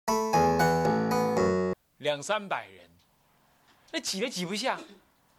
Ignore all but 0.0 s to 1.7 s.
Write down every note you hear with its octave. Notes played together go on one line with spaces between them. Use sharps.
A3 B5
E2 G#5
E3 F#5
A1
B3
F#2